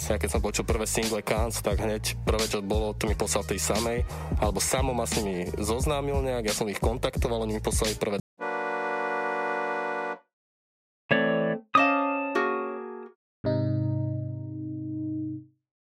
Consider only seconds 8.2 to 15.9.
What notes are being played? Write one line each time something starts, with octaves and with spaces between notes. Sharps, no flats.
F#3 A#3 D4 B4
E3 A3 C4 C#5 D5
C#4 C5 D#5 F5 A5 D6 D#6
A#3 F#4 G#4
G#2 C3 D#4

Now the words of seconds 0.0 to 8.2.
Ja keď som počul prvé single Cannes, tak hneď prvé, čo bolo, to mi poslal tej samej, alebo samo ma s nimi zoznámil nejak, ja som ich kontaktoval, oni mi poslali prvé